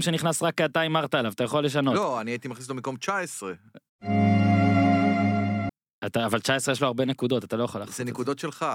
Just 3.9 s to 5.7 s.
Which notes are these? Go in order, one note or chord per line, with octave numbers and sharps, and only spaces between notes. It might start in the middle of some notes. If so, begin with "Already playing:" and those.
G#2 F#3 G#3 C#4 F5